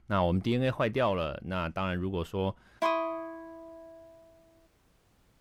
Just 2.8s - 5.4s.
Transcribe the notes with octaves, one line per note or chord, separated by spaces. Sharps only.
E4 C6 C#6 D#6